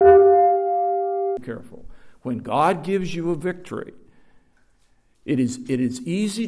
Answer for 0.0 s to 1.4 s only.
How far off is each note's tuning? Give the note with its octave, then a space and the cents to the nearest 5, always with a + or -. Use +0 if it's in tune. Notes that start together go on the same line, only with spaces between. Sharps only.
G4 +0 F5 +10